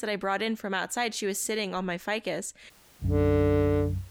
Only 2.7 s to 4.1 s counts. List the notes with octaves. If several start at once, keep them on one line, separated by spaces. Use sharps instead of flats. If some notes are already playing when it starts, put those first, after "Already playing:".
B1 F#2 D3